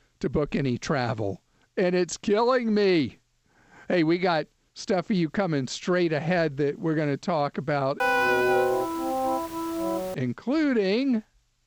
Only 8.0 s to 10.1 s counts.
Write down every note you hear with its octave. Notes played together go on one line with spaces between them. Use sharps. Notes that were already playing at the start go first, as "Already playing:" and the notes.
Already playing: C4 B4
B2
C4
E4
C4
E4
E4
F#3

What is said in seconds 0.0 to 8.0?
to book any travel and it's killing me. Hey, we got stuff for you coming straight ahead that we're going to talk about,